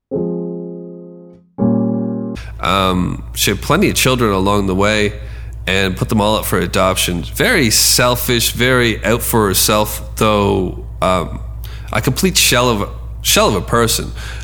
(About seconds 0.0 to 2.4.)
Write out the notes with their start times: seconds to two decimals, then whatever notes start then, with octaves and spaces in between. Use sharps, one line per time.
0.11 F3 G#3 C4
1.58 A#2 G3 A#3 C#4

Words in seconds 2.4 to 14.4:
Um, she had plenty of children along the way and put them all up for adoption. Very selfish, very out for herself, though um, a complete shell of, shell of a person.